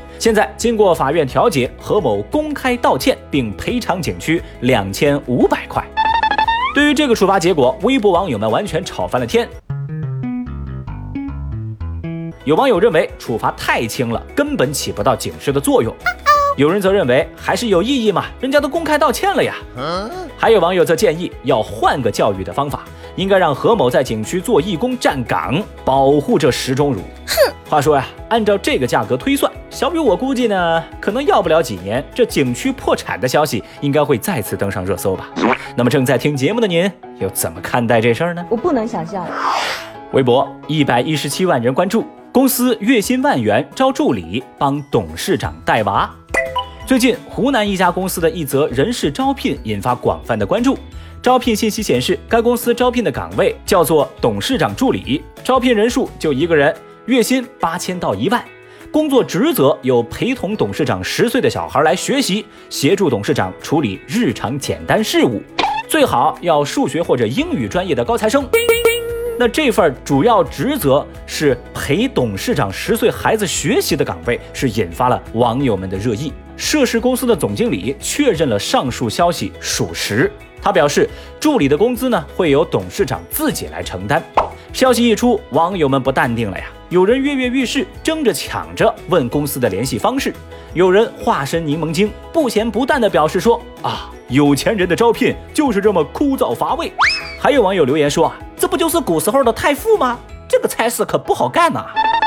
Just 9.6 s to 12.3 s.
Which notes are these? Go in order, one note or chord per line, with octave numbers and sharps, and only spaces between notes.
C#3
D#3
C3
B3
C#2
C2
G1
C#4
C#2
A2
E2
E3